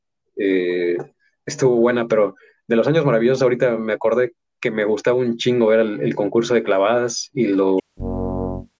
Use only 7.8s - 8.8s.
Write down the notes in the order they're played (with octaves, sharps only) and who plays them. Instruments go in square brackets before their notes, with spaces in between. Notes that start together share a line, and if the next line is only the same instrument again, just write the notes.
[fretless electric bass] F1 [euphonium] F#2 [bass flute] A#3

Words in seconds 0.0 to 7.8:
eh, estuvo buena, pero de los años maravillosos ahorita me acordé que me gustaba un chingo ver el, el concurso de clavadas y los...